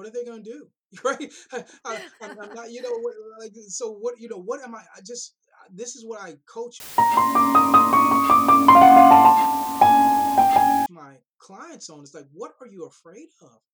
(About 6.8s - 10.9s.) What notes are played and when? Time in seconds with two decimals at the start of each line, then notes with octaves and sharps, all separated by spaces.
6.98 A#5
7.17 C6
7.35 D6
7.55 D#6
7.74 D#6
7.93 C#6
8.11 C#6
8.30 D6
8.48 D6
8.68 C6
8.75 F5
8.81 F#5
8.96 F5
9.11 A5
9.25 A5
9.81 G#5
10.38 G5
10.56 G#5